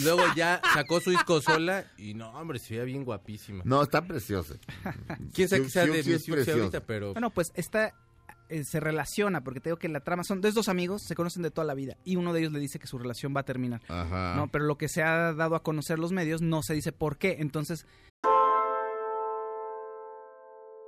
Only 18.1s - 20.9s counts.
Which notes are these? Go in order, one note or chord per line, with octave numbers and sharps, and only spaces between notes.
A4 C5 E5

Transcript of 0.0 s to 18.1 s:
luego ya sacó su disco sola y no, hombre, se veía bien guapísima. No, está preciosa. Quién sabe que sea de preciosa. ahorita, pero Bueno, pues esta eh, se relaciona, porque te digo que la trama son de dos amigos, se conocen de toda la vida, y uno de ellos le dice que su relación va a terminar. Ajá. ¿no? Pero lo que se ha dado a conocer los medios no se dice por qué. Entonces,